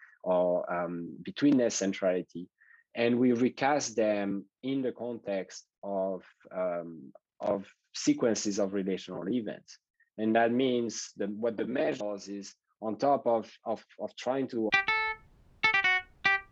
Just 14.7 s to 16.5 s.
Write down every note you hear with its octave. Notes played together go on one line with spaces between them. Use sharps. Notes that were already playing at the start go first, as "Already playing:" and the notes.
G4
A4
A4
G4
F#4
G4